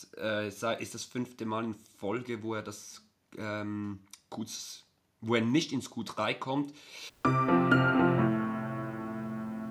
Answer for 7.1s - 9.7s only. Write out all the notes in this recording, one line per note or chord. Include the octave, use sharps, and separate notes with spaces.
C3 D6
F3 C4
C3 F6
F3 C4
A2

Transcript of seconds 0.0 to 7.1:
jetzt äh, ist das fünfte Mal in Folge, wo er das ähm, Q, wo er nicht ins Q3 kommt.